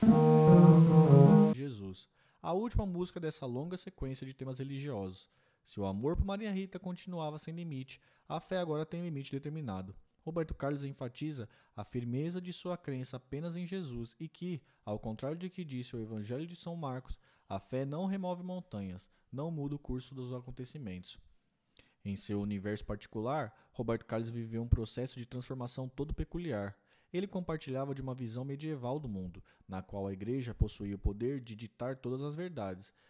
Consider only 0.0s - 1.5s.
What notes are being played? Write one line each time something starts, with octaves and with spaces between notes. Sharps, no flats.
A3
D#3 A#3
F3
E3
D#3 E3
C#3 E3
D#3 G#3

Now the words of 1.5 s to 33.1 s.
Jesus. a última música dessa longa sequência de temas religiosos. Se o amor por Maria Rita continuava sem limite, a fé agora tem limite determinado. Roberto Carlos enfatiza a firmeza de sua crença apenas em Jesus e que, ao contrário de que disse o Evangelho de São Marcos, a fé não remove montanhas, não muda o curso dos acontecimentos. Em seu universo particular, Roberto Carlos viveu um processo de transformação todo peculiar. Ele compartilhava de uma visão medieval do mundo, na qual a igreja possuía o poder de ditar todas as verdades,